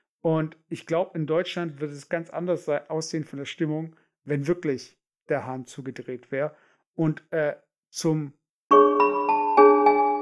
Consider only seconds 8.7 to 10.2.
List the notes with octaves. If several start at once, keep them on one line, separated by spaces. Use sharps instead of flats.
D4 G#4 C#5 C#6
B5
A5
D4 G#4 C#5 G#5
G#5